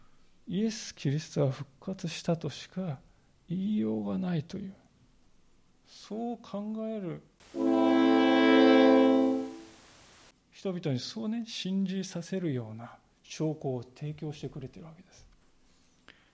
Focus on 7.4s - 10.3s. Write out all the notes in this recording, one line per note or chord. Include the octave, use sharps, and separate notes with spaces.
A2 C4 E4